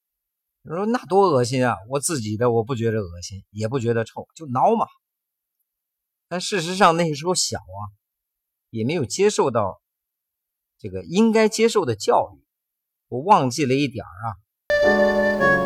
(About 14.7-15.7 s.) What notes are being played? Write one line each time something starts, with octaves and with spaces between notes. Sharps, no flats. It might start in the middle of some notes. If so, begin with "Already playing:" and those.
Already playing: D5
G#3 D4 F#4 A4
C#3 F#3 A3 F4 C#5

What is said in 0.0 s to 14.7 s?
你说那多恶心啊！我自己的我不觉得恶心，也不觉得臭，就挠嘛。但事实上那时候小啊，也没有接受到这个应该接受的教育。我忘记了一点啊，